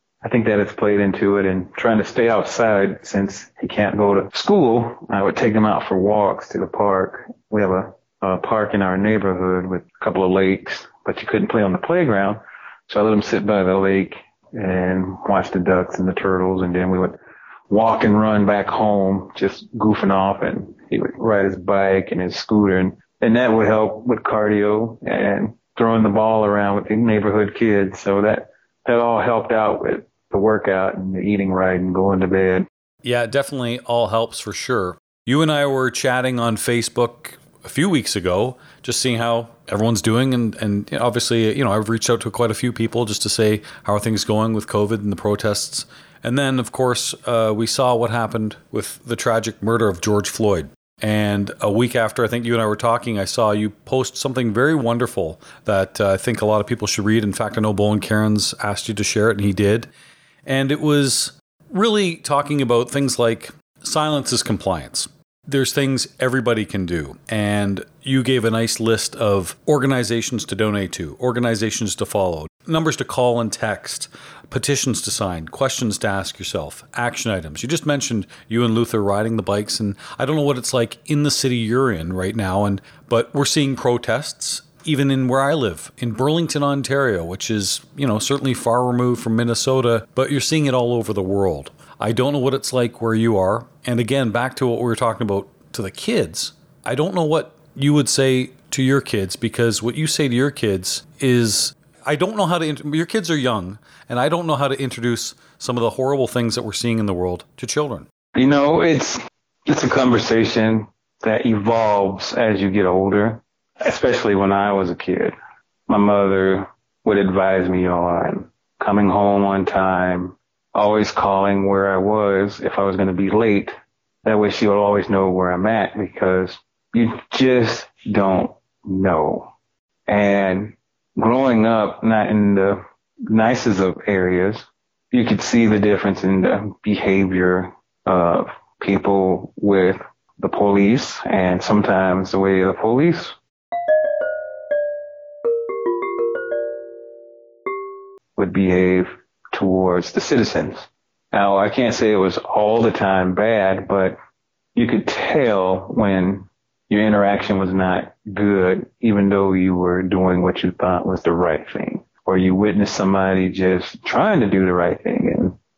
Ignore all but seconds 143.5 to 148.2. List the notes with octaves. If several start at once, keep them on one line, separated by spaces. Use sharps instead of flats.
F5
D#5
D5
C5
D5
A#4
G4
F4
G4
A#4
C5
D5
G4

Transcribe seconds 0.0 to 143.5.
I think that has played into it and trying to stay outside since he can't go to school. I would take him out for walks to the park. We have a, a park in our neighborhood with a couple of lakes, but you couldn't play on the playground. So I let him sit by the lake and watch the ducks and the turtles and then we would walk and run back home, just goofing off and he would ride his bike and his scooter and, and that would help with cardio and throwing the ball around with the neighborhood kids. So that, that all helped out with the workout and the eating right and going to bed. Yeah, it definitely all helps for sure. You and I were chatting on Facebook a few weeks ago, just seeing how everyone's doing, and and obviously, you know, I've reached out to quite a few people just to say how are things going with COVID and the protests, and then of course uh, we saw what happened with the tragic murder of George Floyd. And a week after I think you and I were talking, I saw you post something very wonderful that uh, I think a lot of people should read. In fact, I know Bowen Kerins asked you to share it, and he did. And it was really talking about things like silence is compliance. There's things everybody can do. And you gave a nice list of organizations to donate to, organizations to follow, numbers to call and text, petitions to sign, questions to ask yourself, action items. You just mentioned you and Luther riding the bikes and I don't know what it's like in the city you're in right now and but we're seeing protests even in where I live, in Burlington, Ontario, which is, you know, certainly far removed from Minnesota, but you're seeing it all over the world. I don't know what it's like where you are. And again, back to what we were talking about to the kids, I don't know what you would say to your kids because what you say to your kids is I don't know how to your kids are young and I don't know how to introduce some of the horrible things that we're seeing in the world to children. You know, it's, it's a conversation that evolves as you get older, especially when I was a kid. My mother would advise me on coming home on time, always calling where I was if I was going to be late. That way she would always know where I'm at because you just don't know. And growing up, not in the nicest of areas, you could see the difference in the behavior of people with the police and sometimes the way the police